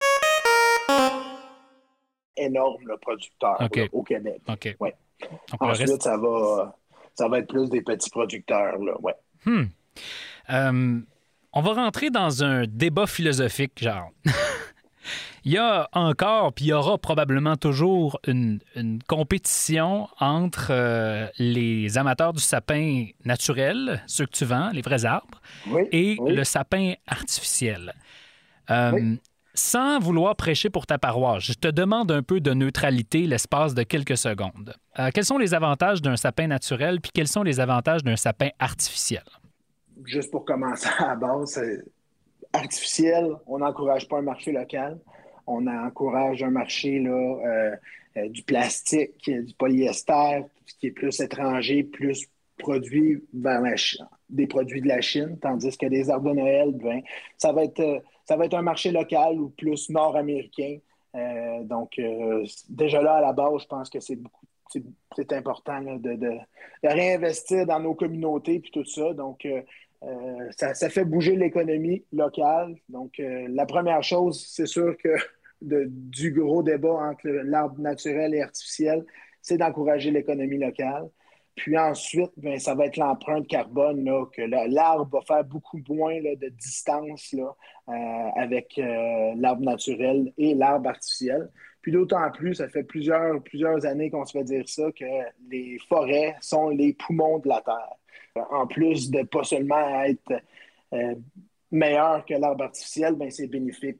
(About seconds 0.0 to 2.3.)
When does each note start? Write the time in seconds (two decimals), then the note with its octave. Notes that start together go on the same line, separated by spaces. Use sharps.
0.01 C#5
0.23 D#5
0.45 A#4
0.89 C#4
0.98 C4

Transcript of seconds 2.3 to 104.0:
énormes producteurs au Québec. Ouais. Ensuite, ça, va, ça va être plus des petits producteurs. Là, ouais. Hmm. Euh, on va rentrer dans un débat philosophique, genre. Il y a encore, puis il y aura probablement toujours une, compétition entre euh, les amateurs du sapin naturel, ceux que tu vends, les vrais arbres, et le sapin artificiel. Euh, sans vouloir prêcher pour ta paroisse, je te demande un peu de neutralité l'espace de quelques secondes. Euh, quels sont les avantages d'un sapin naturel, puis quels sont les avantages d'un sapin artificiel? juste pour commencer à la base, artificiel, on n'encourage pas un marché local. On encourage un marché là, du plastique, du polyester, qui est plus étranger, plus produit vers la des produits de la Chine, tandis que des arbres de Noël, ben, ça va être ça va être un marché local ou plus nord-américain. donc déjà là à la base, je pense que c'est beaucoup c'est important de, réinvestir dans nos communautés puis tout ça. Donc, euh, euh, ça, fait bouger l'économie locale. Donc, euh, la première chose, c'est sûr que du gros débat entre l'arbre naturel et artificiel, c'est d'encourager l'économie locale. Puis ensuite, ben, ça va être l'empreinte carbone, là, que l'arbre va faire beaucoup moins de distance là, avec l'arbre naturel et l'arbre artificiel. Puis d'autant plus, ça fait plusieurs, plusieurs années qu'on se fait dire ça, que les forêts sont les poumons de la Terre. En plus de pas seulement être euh, meilleur que l'arbre artificiel, ben c'est bénéfique